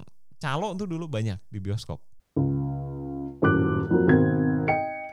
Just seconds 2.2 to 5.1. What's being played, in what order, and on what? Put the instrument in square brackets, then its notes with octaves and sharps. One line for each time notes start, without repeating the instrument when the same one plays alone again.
[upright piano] C#2
D#1 F#2 A2 D6 F#6
F2 F#3 A#3
G#1 B2 C4 A#4 G#6
D#5 G5 C#7